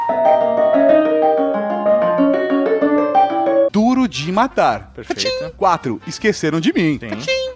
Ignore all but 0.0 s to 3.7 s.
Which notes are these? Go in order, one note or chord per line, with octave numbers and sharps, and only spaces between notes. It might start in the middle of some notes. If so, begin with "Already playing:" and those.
Already playing: A#5
B3 E5
G4 D#5
A#3
F#4 D#5
C#4 E5
D#4 D#5
A#4
G4
C#4
G#3
F4
A#3 D#5
F3
C#4
F#4
C#4
A4
D4 D5
C5
G4
E4
C#5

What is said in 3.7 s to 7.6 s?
Duro de matar. Perfeito. 4. Esqueceram de mim. Sim.